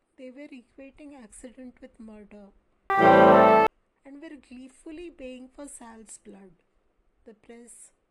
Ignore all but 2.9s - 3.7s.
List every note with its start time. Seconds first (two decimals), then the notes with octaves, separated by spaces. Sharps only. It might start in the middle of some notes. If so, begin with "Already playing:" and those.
Already playing: G4
3.00 A2 E3 G3 C4
3.31 A4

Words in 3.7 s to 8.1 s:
and were gleefully baying for Sal's blood. The press,